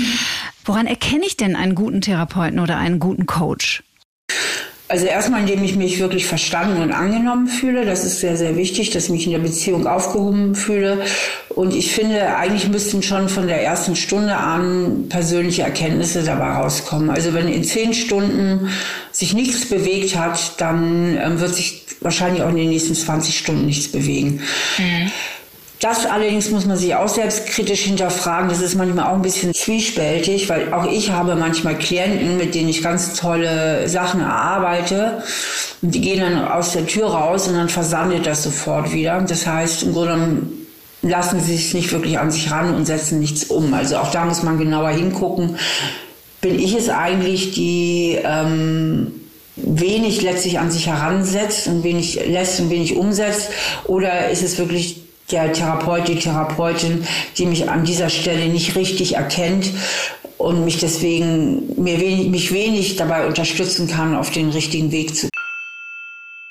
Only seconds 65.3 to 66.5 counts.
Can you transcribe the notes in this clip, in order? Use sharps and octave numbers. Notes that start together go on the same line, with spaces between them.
F6 E7